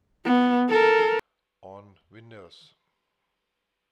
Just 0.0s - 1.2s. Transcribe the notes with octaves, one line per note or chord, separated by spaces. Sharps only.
B3
A4 A#4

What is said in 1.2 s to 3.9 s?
on Windows.